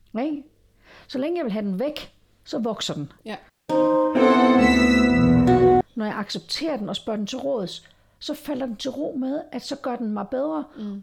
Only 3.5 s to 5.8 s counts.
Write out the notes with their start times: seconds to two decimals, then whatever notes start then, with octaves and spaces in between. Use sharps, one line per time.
3.69 D#4 C5
4.15 B3 C4 E4 G4 A4 C5 F#5
4.57 D2 E6 B6
5.10 B1 E2 A#2
5.47 F#4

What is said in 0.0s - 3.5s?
Ikke? Så længe jeg vil have den væk, så vokser den. Ja.